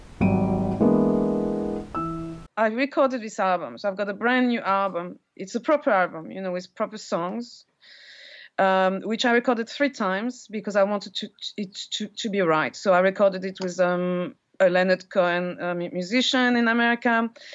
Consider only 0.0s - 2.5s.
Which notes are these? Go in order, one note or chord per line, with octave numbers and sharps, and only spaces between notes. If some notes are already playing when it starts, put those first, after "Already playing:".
G#1 F#3 G3 D7 D#7
E3 G#3 A#3 B3 D4 E4
E3 E6